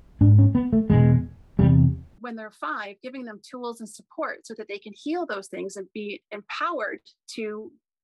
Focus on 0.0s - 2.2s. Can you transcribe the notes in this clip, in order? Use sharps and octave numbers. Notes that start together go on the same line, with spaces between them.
G#2 D4
C#4
B3
A3
E2 B2 G#3
E2 C3 G3